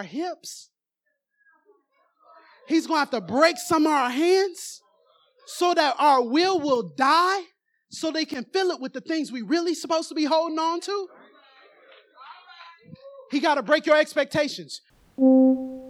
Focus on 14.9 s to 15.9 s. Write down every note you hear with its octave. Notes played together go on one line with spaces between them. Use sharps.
C4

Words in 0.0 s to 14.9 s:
hips. He's going to have to break some of our hands so that our will will die so they can fill it with the things we really supposed to be holding on to. He got to break your expectations.